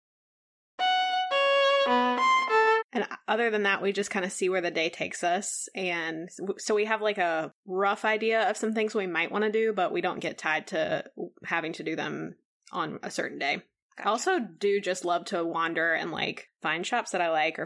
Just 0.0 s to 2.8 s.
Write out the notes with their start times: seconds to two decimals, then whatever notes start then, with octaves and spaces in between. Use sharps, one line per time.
0.80 F#5
1.31 C#5
1.88 B3
2.20 C6
2.50 A4